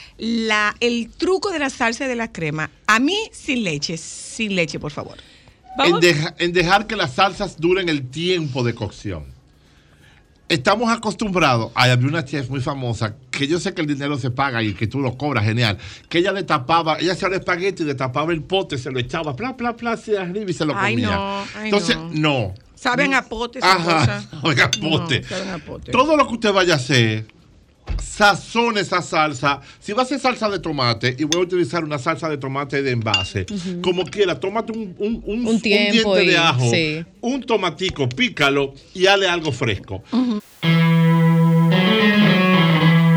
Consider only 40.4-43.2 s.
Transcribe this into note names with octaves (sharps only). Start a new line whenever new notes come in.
E3
F#3
A3
G#3
G#3
E3
F#3
E3
D#3
E3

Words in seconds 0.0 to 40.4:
la, el truco de la salsa y de la crema? A mí, sin leche, sin leche, por favor. en, deja- en dejar que las salsas duren el tiempo de cocción. Estamos acostumbrados, ay, había una chef muy famosa, que yo sé que el dinero se paga y que tú lo cobras, genial, que ella le tapaba, ella hacía el espagueti y le tapaba el pote, se lo echaba, pla, pla, pla, hacia arriba y se lo Ay, comía. no, ay, Entonces, no. Saben a pote Ajá, cosa. oiga, pote. No, saben a pote. Todo lo que usted vaya a hacer, sazone esa salsa. Si va a hacer salsa de tomate y voy a utilizar una salsa de tomate de envase, como quiera, tómate un, un, un- Un diente y- de ajo, sí. un tomatico, pícalo y dale algo fresco.